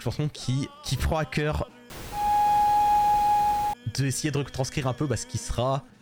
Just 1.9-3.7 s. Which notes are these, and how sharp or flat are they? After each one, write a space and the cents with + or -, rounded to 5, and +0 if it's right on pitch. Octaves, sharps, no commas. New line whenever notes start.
G#5 +0